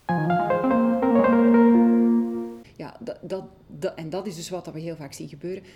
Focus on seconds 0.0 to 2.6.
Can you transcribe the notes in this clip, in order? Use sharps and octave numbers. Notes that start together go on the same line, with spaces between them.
F3 G#5
D#3
F3 F5
G#3
C5
C4
A#3 C5
C4 A#4
A#3
G#3 C#5
A#3 C5
A#4
A#4
F4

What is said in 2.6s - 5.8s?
Ja, dat, dat, dat, en dat is dus wat we heel vaak zien gebeuren.